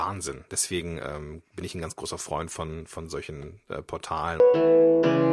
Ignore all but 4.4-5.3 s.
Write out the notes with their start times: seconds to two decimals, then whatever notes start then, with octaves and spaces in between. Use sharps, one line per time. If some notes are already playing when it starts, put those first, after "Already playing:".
Already playing: B3 B4 C#5
4.54 E3 A3
5.03 C#3 E3 G#3 D5